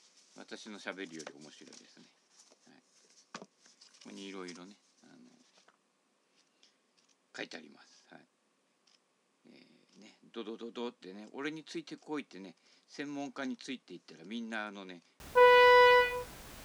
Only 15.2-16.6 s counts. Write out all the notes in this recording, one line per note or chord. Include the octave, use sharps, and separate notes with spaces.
B4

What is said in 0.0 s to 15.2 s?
私のしゃべりより面白いですね。ここにいろいろねあの書いてあります。はいえーねドドドドってね俺についてこいってね専門家についていったらみんなあのね